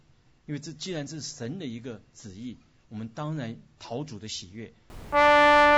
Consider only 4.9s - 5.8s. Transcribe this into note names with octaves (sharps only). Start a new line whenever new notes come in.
D4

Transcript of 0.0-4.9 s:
因为这既然这是神的一个旨意，我们当然讨主的喜悦，